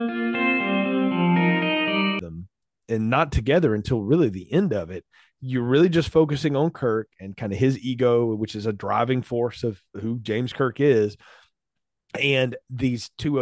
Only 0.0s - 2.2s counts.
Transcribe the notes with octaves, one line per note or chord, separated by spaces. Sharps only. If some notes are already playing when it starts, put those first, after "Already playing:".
Already playing: A#3
F4
C4 C5
G3
C4
F3
D#4 A#4
D#4 D#5
G3 D5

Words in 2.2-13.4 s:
them and not together until really the end of it you're really just focusing on Kirk and kind of his ego, which is a driving force of who James Kirk is, and these two